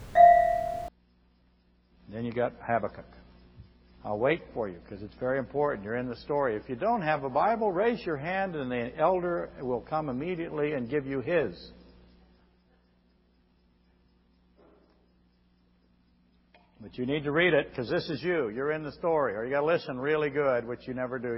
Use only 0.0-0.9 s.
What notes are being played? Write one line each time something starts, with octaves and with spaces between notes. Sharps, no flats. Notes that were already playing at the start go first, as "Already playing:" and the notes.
E5 F5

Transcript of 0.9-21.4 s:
Then you got Habakkuk. I'll wait for you because it's very important. You're in the story. If you don't have a Bible, raise your hand and the elder will come immediately and give you his. But you need to read it because this is you. You're in the story. Or you got to listen really good, which you never do.